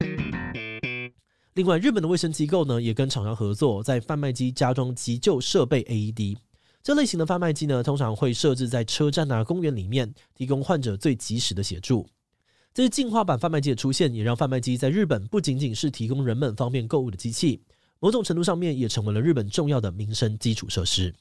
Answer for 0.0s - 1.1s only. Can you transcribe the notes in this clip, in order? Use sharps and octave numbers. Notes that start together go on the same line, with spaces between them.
D#3 F#3
F#1 D2 C3
E1 F#2
A2
B2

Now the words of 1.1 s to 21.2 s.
另外，日本的卫生机构呢也跟厂商合作，在贩卖机加装急救设备 AED。这类型的贩卖机呢，通常会设置在车站啊、公园里面，提供患者最及时的协助。这些进化版贩卖机的出现，也让贩卖机在日本不仅仅是提供人们方便购物的机器。某种程度上面也成为了日本重要的民生基础设施。